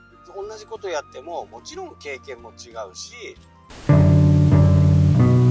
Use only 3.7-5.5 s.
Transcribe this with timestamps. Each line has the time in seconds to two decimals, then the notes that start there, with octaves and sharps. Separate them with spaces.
3.89 F#2 D3
4.52 F#2 D3
5.15 B1 B2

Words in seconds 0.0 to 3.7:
同じことやっても、もちろん経験も違うし、